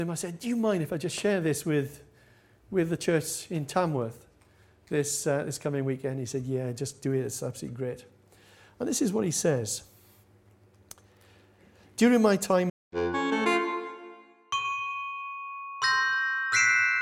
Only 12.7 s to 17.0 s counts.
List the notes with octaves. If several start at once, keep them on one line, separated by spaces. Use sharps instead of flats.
F2
C#4
A3
F4
C#6 D#7
C6 E6 G6 A#6
E6 F#6 B6 C7 D7 E7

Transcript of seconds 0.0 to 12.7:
him. I said, Do you mind if I just share this with, with the church in Tamworth this, uh, this coming weekend? He said, Yeah, just do it. It's absolutely great. And this is what he says During my time